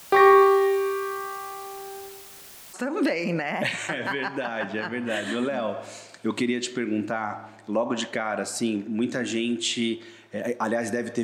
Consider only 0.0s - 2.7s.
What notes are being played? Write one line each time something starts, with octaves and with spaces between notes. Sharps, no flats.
G4 C#6 A#6